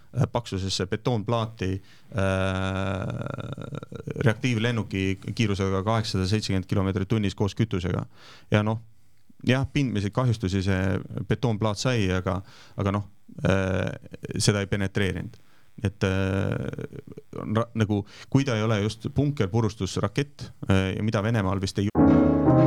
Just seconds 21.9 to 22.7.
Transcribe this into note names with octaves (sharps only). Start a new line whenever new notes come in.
E2 D#3 A3 C#4
C3 E3 C4 D#4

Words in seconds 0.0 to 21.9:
paksusesse betoonplaati reaktiivlennuki kiirusega kaheksasada seitsekümmend kilomeetrit tunnis koos kütusega. ja noh, jah, pindmiseid kahjustusi see betoonplaat sai, aga, aga noh, seda ei penetreerinud et äh, nagu, kui ta ei ole just punkerpurustusrakett äh, ja mida Venemaal vist ei